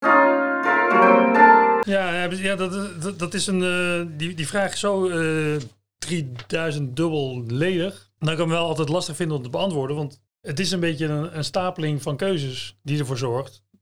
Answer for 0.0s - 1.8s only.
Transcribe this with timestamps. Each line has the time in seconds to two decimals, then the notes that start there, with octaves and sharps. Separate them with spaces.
0.02 C#4 D#4 F4
0.63 F4 A#4 E5
0.90 F#3 G3 A#3 F#4
1.02 C4 G5
1.34 D4 A#4 A5